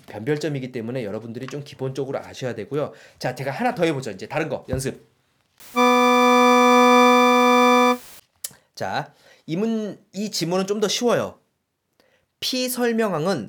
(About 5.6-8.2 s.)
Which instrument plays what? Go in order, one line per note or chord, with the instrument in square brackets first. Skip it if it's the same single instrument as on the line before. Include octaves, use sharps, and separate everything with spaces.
[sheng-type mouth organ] B3 D6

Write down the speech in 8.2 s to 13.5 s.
자, 이 문, 이 지문은 좀더 쉬워요. 피설명항은